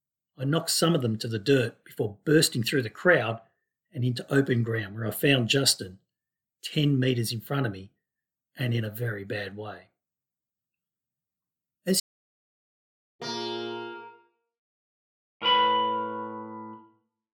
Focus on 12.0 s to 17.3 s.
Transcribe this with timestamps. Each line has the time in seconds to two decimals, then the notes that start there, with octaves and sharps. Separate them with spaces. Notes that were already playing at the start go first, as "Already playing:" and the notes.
13.22 A#2 A#3 F4 G#4
15.42 A2 A#4 B4 B5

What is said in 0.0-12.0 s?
I knocked some of them to the dirt before bursting through the crowd and into open ground where I found Justin, 10 metres in front of me, and in a very bad way. As